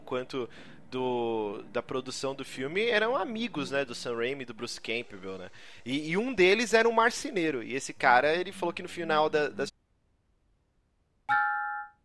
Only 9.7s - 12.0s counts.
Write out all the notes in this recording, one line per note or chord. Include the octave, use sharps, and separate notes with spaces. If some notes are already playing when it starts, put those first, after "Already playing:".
G#5 E6 F6 G6 A6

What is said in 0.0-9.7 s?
quanto do, da produção do filme, eram amigos, né, do Sam Raimi e do Bruce Campbell, né. E, e um deles era um marceneiro, e esse cara, ele falou que no final da- das